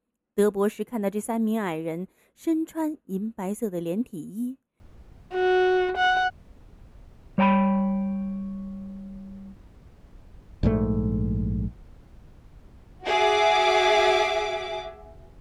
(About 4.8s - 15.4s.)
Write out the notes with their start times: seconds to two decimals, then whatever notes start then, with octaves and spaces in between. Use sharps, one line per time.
5.34 F#4
5.97 F#5
7.38 G3 C#5 G5 A#5 B5
10.63 A#1 G#2 C3 A3
13.06 F#4 G#4 E5 D6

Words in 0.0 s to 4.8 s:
德博士看到这三名矮人身穿银白色的连体衣，